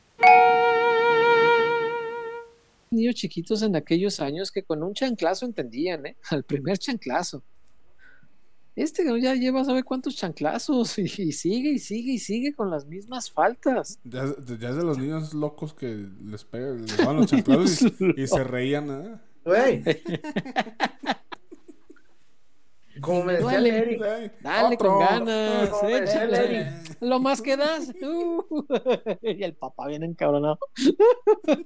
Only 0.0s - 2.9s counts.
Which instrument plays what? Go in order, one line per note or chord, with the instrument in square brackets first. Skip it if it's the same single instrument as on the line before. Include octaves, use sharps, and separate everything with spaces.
[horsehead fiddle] A#4 [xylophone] F#5 G#5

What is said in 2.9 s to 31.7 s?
niños chiquitos en aquellos años que con un chanclazo entendían, ¿eh? Al primer chanclazo. Este ya lleva, ¿sabe cuántos chanclazos? Y, y sigue, y sigue, y sigue con las mismas faltas. Ya, es- ya es de los niños locos que les pegan, les los chanclados y, y se reían, ¿eh? Güey. Como me decía Eric, Dale otro. con ganas, échale. Lo más que das. Uh. y el papá viene encabronado.